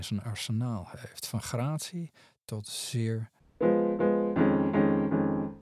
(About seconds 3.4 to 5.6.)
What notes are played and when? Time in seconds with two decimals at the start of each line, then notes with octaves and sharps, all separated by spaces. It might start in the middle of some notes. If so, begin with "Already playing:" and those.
3.61 F3 G#3 B3
3.99 F3 G#3 B3
4.36 F2 D#3 G#3 C#4
4.73 F2 D#3 G#3 C#4
5.11 F2 D#3 G#3 C#4